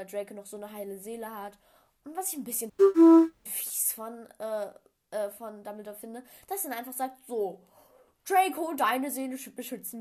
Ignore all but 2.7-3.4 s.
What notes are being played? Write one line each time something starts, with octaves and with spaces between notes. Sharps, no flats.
G4
E4